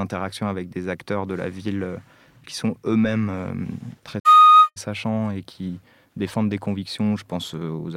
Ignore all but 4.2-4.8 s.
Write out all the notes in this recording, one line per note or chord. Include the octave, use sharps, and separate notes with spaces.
D#6